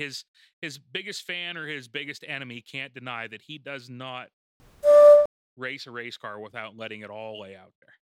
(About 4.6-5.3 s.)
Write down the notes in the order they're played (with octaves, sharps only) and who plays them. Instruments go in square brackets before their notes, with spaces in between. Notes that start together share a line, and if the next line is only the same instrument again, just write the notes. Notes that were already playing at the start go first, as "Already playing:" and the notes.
[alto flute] D5